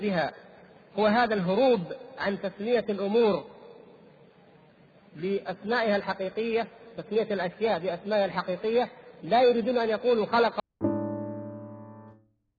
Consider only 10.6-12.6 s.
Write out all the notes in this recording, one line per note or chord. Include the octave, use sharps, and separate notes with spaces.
A2 G#3 D4